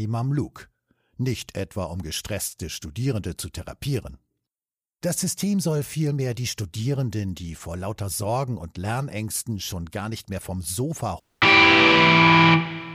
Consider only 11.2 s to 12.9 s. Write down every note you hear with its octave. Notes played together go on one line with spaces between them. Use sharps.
E3 G4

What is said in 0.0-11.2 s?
Mamluk. Nicht etwa um gestresste Studierende zu therapieren. Das System soll vielmehr die Studierenden, die vor lauter Sorgen und Lernängsten schon gar nicht mehr vom Sofa